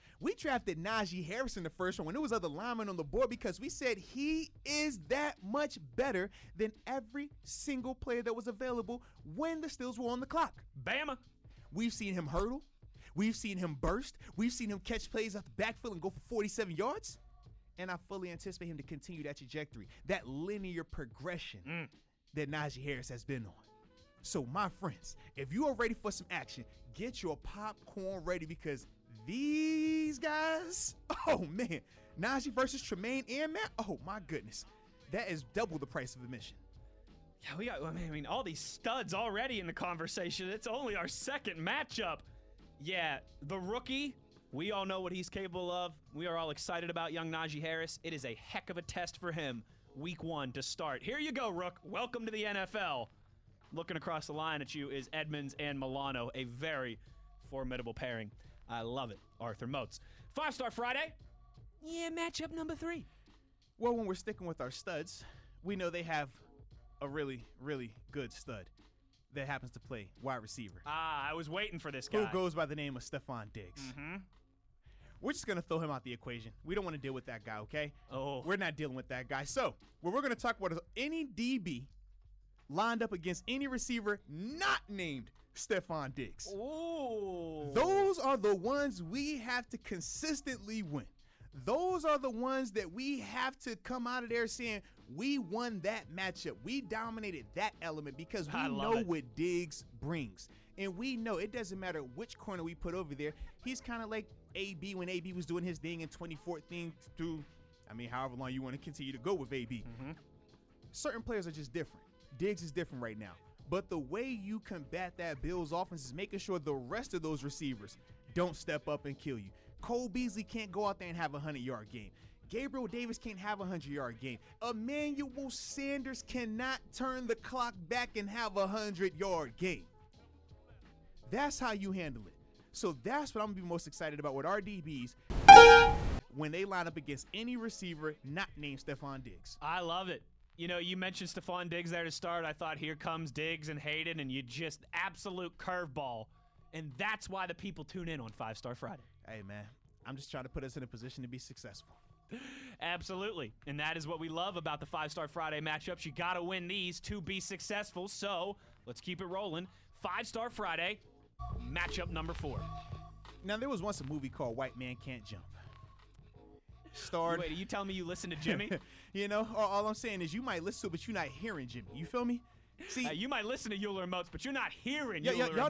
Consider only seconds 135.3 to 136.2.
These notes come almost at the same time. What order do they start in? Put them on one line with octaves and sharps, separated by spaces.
G5 G#5 A#4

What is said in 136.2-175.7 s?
when they line up against any receiver not named Stefon Diggs. I love it. You know, you mentioned Stefon Diggs there to start. I thought here comes Diggs and Hayden, and you just absolute curveball. And that's why the people tune in on Five Star Friday. Hey man, I'm just trying to put us in a position to be successful. Absolutely. And that is what we love about the Five Star Friday matchups. You got to win these to be successful. So let's keep it rolling. Five Star Friday, matchup number four. Now there was once a movie called White Man Can't Jump. Starred Wait, are you telling me you listen to Jimmy? you know, all, all I'm saying is you might listen to it, but you're not hearing Jimmy. You feel me? See, Uh, you might listen to Euler Motes, but you're not hearing y- y- y'all